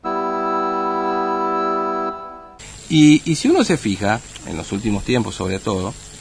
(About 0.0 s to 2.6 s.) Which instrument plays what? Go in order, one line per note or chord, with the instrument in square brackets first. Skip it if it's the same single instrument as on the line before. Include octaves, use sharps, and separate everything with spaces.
[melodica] G3 B3 E4 E6